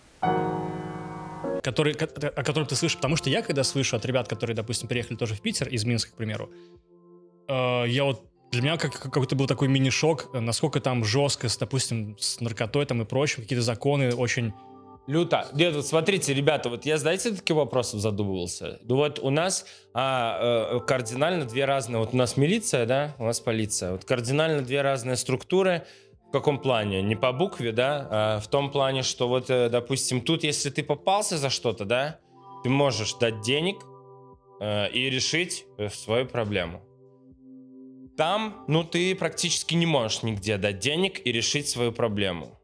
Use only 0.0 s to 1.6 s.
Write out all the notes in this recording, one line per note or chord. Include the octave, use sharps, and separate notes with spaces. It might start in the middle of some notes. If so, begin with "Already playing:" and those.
A#1 G#2 D#3 F#3 F#5
F3 A#3 C#4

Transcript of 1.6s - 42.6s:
который, ко- о котором ты слышишь, потому что я, когда слышу от ребят, которые, допустим, приехали тоже в Питер, из Минска, к примеру, э, я вот для меня как, какой-то был такой мини-шок, насколько там жестко, с, допустим, с наркотой там и прочим, какие-то законы очень... Люто. Нет, вот смотрите, ребята, вот я, знаете, таких вопросов задумывался. Ну вот у нас а, э, кардинально две разные, вот у нас милиция, да, у нас полиция. Вот кардинально две разные структуры. В каком плане? Не по букве, да, а в том плане, что вот, э, допустим, тут, если ты попался за что-то, да, ты можешь дать денег э, и решить э, свою проблему. Там, ну, ты практически не можешь нигде дать денег и решить свою проблему.